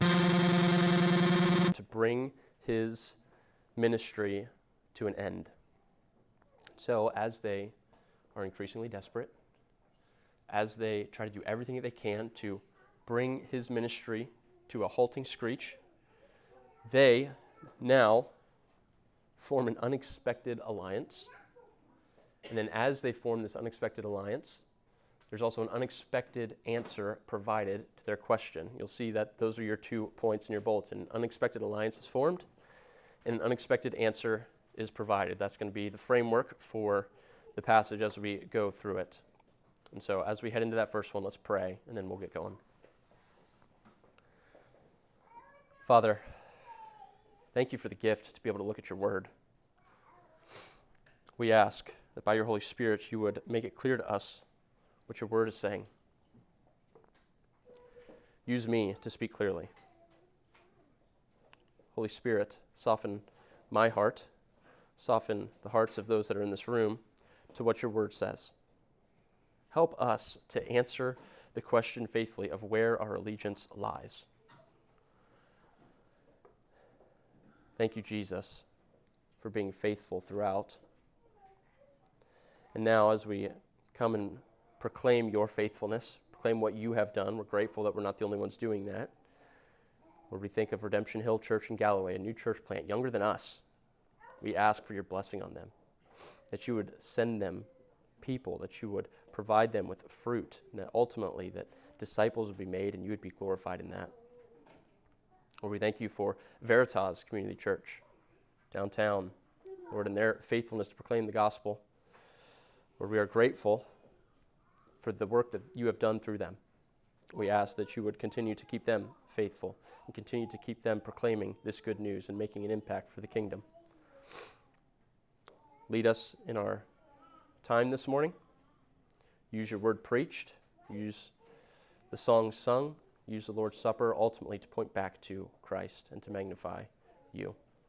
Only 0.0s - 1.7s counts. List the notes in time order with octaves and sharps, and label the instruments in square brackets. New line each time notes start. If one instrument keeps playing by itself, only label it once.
[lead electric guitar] F3 F#3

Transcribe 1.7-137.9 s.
to bring his ministry to an end. So, as they are increasingly desperate, as they try to do everything that they can to bring his ministry to a halting screech, they now form an unexpected alliance. And then, as they form this unexpected alliance, there's also an unexpected answer provided to their question. You'll see that those are your two points in your bulletin. An unexpected alliance is formed, and an unexpected answer is provided. That's going to be the framework for the passage as we go through it. And so, as we head into that first one, let's pray, and then we'll get going. Father, thank you for the gift to be able to look at your word. We ask that by your Holy Spirit, you would make it clear to us what your word is saying. Use me to speak clearly. Holy Spirit, soften my heart, soften the hearts of those that are in this room to what your word says. Help us to answer the question faithfully of where our allegiance lies. Thank you, Jesus, for being faithful throughout. And now, as we come and proclaim your faithfulness, proclaim what you have done, we're grateful that we're not the only ones doing that. Lord, we think of Redemption Hill Church in Galloway, a new church plant younger than us. We ask for your blessing on them, that you would send them people, that you would provide them with fruit, and that ultimately that disciples would be made and you would be glorified in that. Lord, we thank you for Veritas Community Church downtown, Lord, in their faithfulness to proclaim the gospel. Lord, we are grateful for the work that you have done through them. We ask that you would continue to keep them faithful and continue to keep them proclaiming this good news and making an impact for the kingdom. Lead us in our time this morning. Use your word preached, use the song sung, use the Lord's Supper ultimately to point back to Christ and to magnify you.